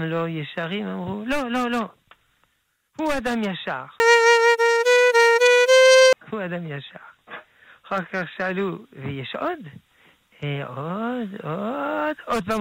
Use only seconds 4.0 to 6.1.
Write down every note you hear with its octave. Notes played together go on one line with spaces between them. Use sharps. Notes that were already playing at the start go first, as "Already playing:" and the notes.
Already playing: A#4
A#4
B4
A#4
B4
C5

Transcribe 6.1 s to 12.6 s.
הוא אדם ישר. אחר כך שאלו, ויש עוד? אה, עוד, עוד, עוד פעם